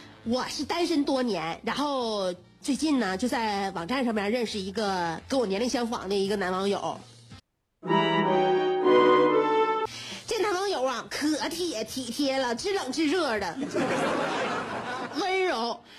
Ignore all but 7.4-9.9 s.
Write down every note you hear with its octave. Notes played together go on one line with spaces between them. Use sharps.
E3 G3 G#3 E4 A#5 B5
D#4 F#4 C#5 G5
D3 B3 D#4 F#4 B4 C6
A4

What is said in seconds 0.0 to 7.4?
我是单身多年，然后最近呢就在网站上面认识一个跟我年龄相仿的一个男网友。